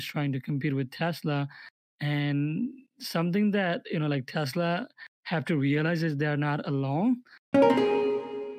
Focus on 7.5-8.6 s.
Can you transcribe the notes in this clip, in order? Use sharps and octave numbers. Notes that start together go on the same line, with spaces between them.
C#4
A#4
C4
G#4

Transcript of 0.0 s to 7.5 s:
trying to compete with tesla and something that you know like tesla have to realize is they're not alone